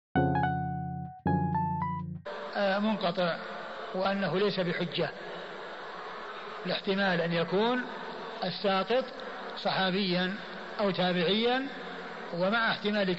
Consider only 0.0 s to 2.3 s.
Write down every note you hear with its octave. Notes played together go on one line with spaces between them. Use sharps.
F2 C#3 F3 F#5
G#5
F#5
F#2 D3 F3 G#5
A5
B5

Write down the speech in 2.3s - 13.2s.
آه، منقطع وأنه ليس بحجة لاحتمال أن يكون الساقط صحابيا أو تابعيا ومع احتمال